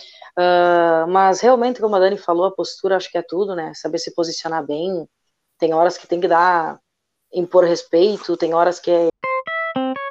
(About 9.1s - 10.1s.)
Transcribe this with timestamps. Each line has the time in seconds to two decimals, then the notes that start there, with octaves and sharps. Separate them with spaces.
9.24 C5
9.47 E5
9.76 C4
9.96 C#5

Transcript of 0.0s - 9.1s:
Uh, mas realmente, como a Dani falou, a postura acho que é tudo, né? Saber se posicionar bem, tem horas que tem que dar impor respeito, tem horas que